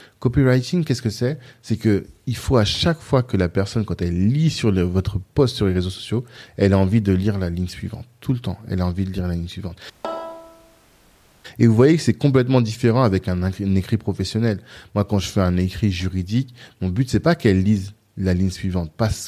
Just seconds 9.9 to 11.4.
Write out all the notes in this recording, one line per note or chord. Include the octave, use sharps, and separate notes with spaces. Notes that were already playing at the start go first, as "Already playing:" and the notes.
E4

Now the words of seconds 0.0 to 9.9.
Copywriting, qu'est-ce que c'est? C'est que il faut à chaque fois que la personne, quand elle lit sur votre post sur les réseaux sociaux, elle a envie de lire la ligne suivante. Tout le temps, elle a envie de lire la ligne suivante.